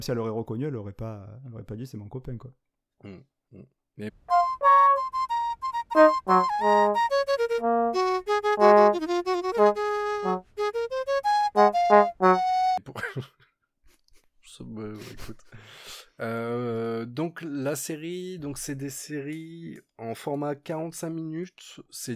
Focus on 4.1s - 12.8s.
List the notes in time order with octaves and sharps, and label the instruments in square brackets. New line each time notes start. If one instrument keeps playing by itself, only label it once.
[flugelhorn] F5 [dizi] C6
[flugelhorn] C#5 [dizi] A#5
[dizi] C6
C6
A#5
C6
A#5
A#5
[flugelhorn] D#4 [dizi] C6
[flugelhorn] F#3 [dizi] C6
[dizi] G#5
[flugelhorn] G#3 [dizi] A#5
[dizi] A#5
C#5
C#5
A#4
A#4
[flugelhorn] A#3
[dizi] F#4
G#4
G#4
[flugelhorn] G#3 [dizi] F#4
[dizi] F#4
F4
D#4
F4
F#4
F4
F#4
A#4
[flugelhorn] G#3 [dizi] G#4
[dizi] G#4
[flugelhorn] F#3
[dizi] G#4
A#4
C5
C#5
G#5
[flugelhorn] G#3 [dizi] F#5
[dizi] F5
[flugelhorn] G#3
[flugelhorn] F#3 [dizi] F#5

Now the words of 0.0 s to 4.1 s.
si elle aurait reconnu, elle aurait pas, elle aurait pas dit c'est mon copain, quoi. Mais